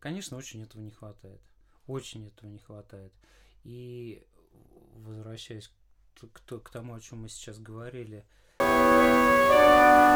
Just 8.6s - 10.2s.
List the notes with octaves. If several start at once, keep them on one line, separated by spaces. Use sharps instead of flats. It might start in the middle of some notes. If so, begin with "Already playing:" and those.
Already playing: B3 E4 G4 C#5
C#5
B3 D4 F#4 D5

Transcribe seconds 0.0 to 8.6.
Конечно, очень этого не хватает. Очень этого не хватает. И возвращаясь к, к, к тому, о чем мы сейчас говорили,